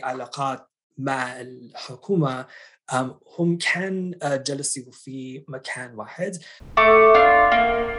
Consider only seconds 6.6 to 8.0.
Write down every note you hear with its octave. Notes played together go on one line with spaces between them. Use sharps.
A3 D6
D4 F4
A#3